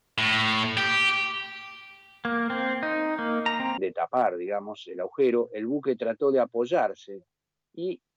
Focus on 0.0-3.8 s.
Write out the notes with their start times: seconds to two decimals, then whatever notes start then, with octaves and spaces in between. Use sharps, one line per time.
0.18 A2
0.77 G4
2.25 A#3
2.50 C4
2.83 D#4
3.19 A#3
3.46 A#5
3.60 C4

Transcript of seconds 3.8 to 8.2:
de tapar, digamos, el agujero, el buque trató de apoyarse y